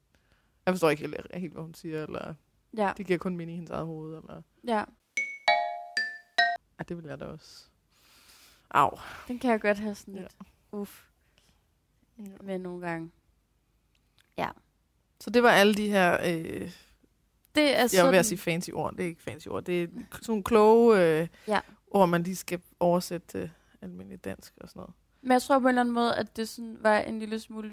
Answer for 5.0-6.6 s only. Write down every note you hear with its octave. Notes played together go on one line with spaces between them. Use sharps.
C#7
D#5 F5 G#5
A6
F5 G6 A#6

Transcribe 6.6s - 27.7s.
ja, det vil jeg da også. Au. Den kan jeg godt have sådan Ja. lidt uff Ja. med nogle gange. Ja. Så det var alle de her, øh, Det er jeg sådan, var ved at sige fancy ord, det er ikke fancy ord, det er sådan nogle kloge øh, Ja. ord, man lige skal oversætte til almindelig dansk og sådan noget. Men jeg tror på en eller anden måde, at det sådan var en lille smule